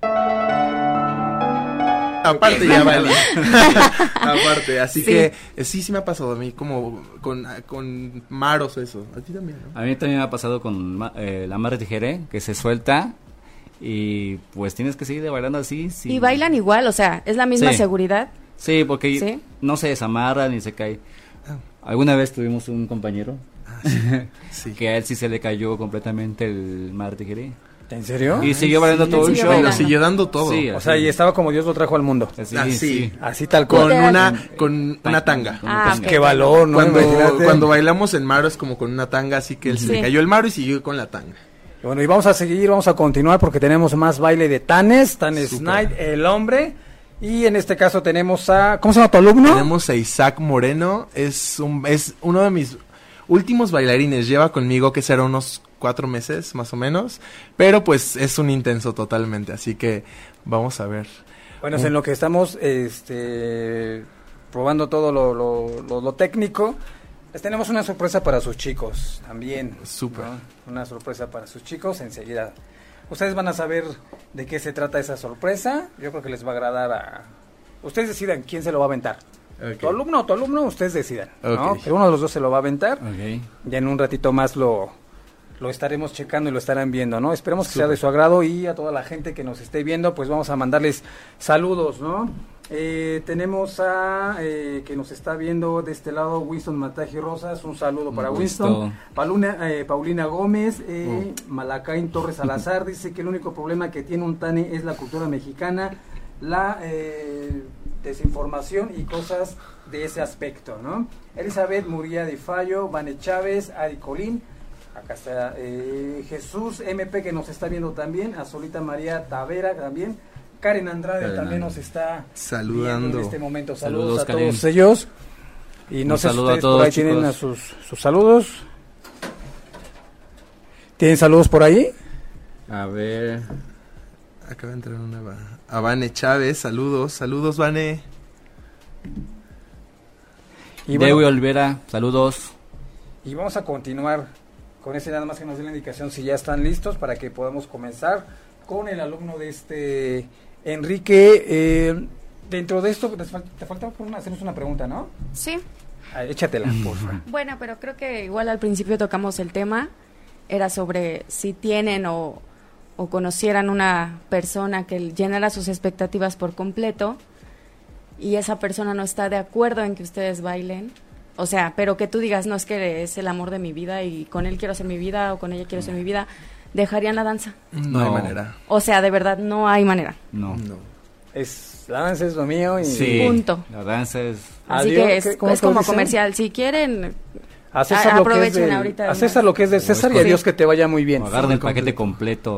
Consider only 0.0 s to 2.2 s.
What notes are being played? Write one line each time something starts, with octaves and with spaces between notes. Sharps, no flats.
A3 E5
F#5
A3 E5
E5
D3 F#5
D3
A2 E6
A2
B3 G#5
D4
F#5
D4 G#5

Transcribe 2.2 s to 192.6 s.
No, aparte ya vale. aparte, así Sí. que eh, sí, sí me ha pasado a mí como con, con maros eso. A ti también, ¿no? a mí también me ha pasado con ma- eh, la amarre tijere que se suelta y pues tienes que seguir bailando así sí. Y bailan igual, o sea, es la misma Sí. seguridad. Sí, porque ¿Sí? no se desamarra ni se cae. Alguna vez tuvimos un compañero Sí. que a él sí se le cayó completamente el mar de. ¿En serio? Y siguió bailando sí, todo el siguió show. Y lo bailando. siguió dando todo. Sí, O sea, y estaba como Dios lo trajo al mundo. Así, Así. sí. Así tal Con cual. Era- una, con una tanga. Con Ah, una ok. tanga. Qué valor, ¿no? Cuando, cuando bailamos en Maro es como con una tanga, así que él se le cayó el Maro y siguió con la tanga. Bueno, y vamos a seguir, vamos a continuar porque tenemos más baile de Tanes, Tanes Súper. Night, el hombre. Y en este caso tenemos a. ¿Cómo se llama tu alumno? Tenemos a Isaac Moreno, es, un, es uno de mis últimos bailarines, lleva conmigo que será unos cuatro meses más o menos, pero pues es un intenso totalmente, así que vamos a ver. Bueno, es en lo que estamos este, probando todo lo, lo- lo- lo técnico. Les tenemos una sorpresa para sus chicos también. Súper. ¿no? Una sorpresa para sus chicos enseguida. Ustedes van a saber de qué se trata esa sorpresa. Yo creo que les va a agradar a... Ustedes decidan quién se lo va a aventar. Tu alumno o tu alumno, ustedes decidan. ¿no? Ok. Pero uno de los dos se lo va a aventar. Ok. Ya en un ratito más lo, lo estaremos checando y lo estarán viendo, ¿no? Esperemos que sea de su agrado y a toda la gente que nos esté viendo, pues vamos a mandarles saludos, ¿no? Eh, tenemos a eh, que nos está viendo de este lado Winston Mataji Rosas, un saludo para. Winston. Paluna, eh, Paulina Gómez, eh, Oh. Malacaín Torres Salazar dice que el único problema que tiene un TANE es la cultura mexicana, la eh, desinformación y cosas de ese aspecto, ¿no? Elizabeth Muría de Fallo, Vane Chávez, Ari Colín, acá está eh, Jesús MP que nos está viendo también, Azolita María Tavera también, Karen Andrade Karen también Andrade. nos está Saludando. en este momento. Saludos, Saludos, a Karen. todos ellos. Y no Un sé si a ustedes por todos, ahí tienen a sus, sus saludos. ¿Tienen saludos por ahí? A ver. Acaba de entrar una... A Vane Chávez, saludos, saludos Vane. Y Dewi Olvera, saludos. Y vamos a continuar con ese nada más que nos dé la indicación si ya están listos para que podamos comenzar con el alumno de este Enrique. eh, dentro de esto, te por una- hacernos una pregunta, ¿no? Sí. Ah, échatela, por favor. Bueno, pero creo que igual al principio tocamos el tema, era sobre si tienen o, o conocieran una persona que llenara sus expectativas por completo y esa persona no está de acuerdo en que ustedes bailen. O sea, pero que tú digas, no es que es el amor de mi vida y con él quiero hacer mi vida o con ella quiero hacer mi vida, dejarían la danza. No, hay No. manera. O sea, de verdad, no hay manera. No. No. Es, la danza es lo mío y Sí. Punto. La danza es. Así Adiós, que es, ¿qué- cómo es como comercial. Si quieren, a César, A- lo que es, aprovechen del- ahorita a César lo que es de César y a. Dios que te vaya muy bien. agarren el paquete completo.